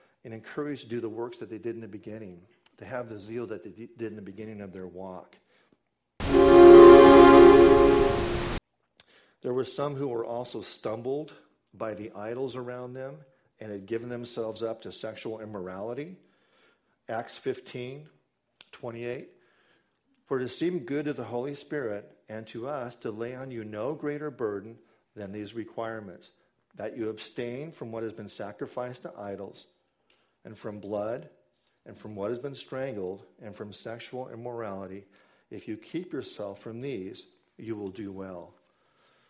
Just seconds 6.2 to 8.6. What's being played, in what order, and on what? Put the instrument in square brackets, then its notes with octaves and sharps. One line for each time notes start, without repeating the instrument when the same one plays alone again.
[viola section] C#4 F4 G4 G#4